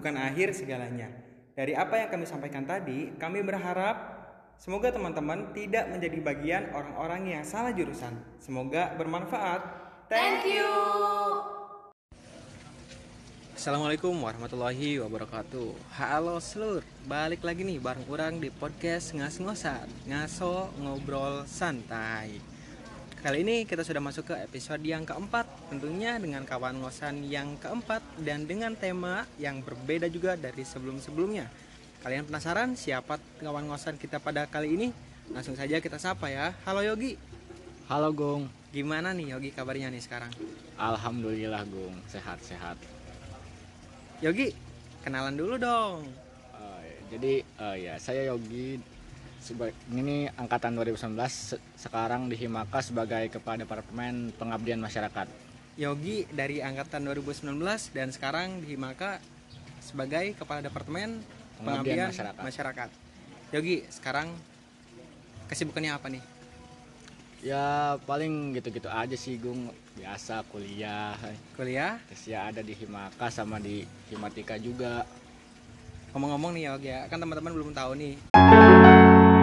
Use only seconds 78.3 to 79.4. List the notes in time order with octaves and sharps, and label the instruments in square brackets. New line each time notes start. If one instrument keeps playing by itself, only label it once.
[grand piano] F#2 G#5
A3 A5
G#5
F#3
F#5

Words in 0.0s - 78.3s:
bukan akhir segalanya. Dari apa yang kami sampaikan tadi, kami berharap Semoga teman-teman tidak menjadi bagian orang-orang yang salah jurusan. Semoga bermanfaat. Thank you. Assalamualaikum warahmatullahi wabarakatuh. Halo seluruh, balik lagi nih bareng kurang di podcast ngas-ngosan, ngaso ngobrol santai. Kali ini kita sudah masuk ke episode yang keempat, tentunya dengan kawan ngosan yang keempat dan dengan tema yang berbeda juga dari sebelum-sebelumnya Kalian penasaran siapa kawan ngosan kita pada kali ini? Langsung saja kita sapa ya. Halo Yogi. Halo Gung. Gimana nih Yogi kabarnya nih sekarang? Alhamdulillah Gung, sehat-sehat. Yogi, kenalan dulu dong. Uh, jadi uh, ya saya Yogi ini angkatan 2019 sekarang di Himaka sebagai kepala departemen pengabdian masyarakat. Yogi dari angkatan 2019 dan sekarang di Himaka sebagai kepala departemen pengabdian masyarakat. masyarakat. Yogi, sekarang kesibukannya apa nih? Ya paling gitu-gitu aja sih Gung Biasa kuliah Kuliah? Terus ya ada di Himaka sama di Himatika juga Ngomong-ngomong nih Yogi ya Kan teman-teman belum tahu nih